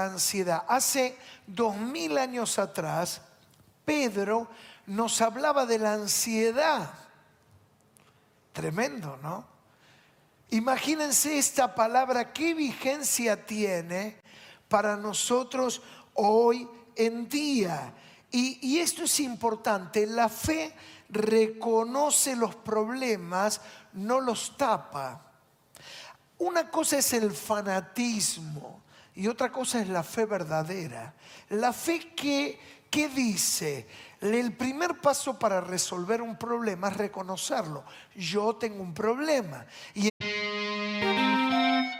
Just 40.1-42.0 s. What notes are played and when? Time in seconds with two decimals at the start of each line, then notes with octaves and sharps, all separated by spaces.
40.21 G#3
41.02 G4 A#4
41.17 C4 A#5
41.51 F5 F#5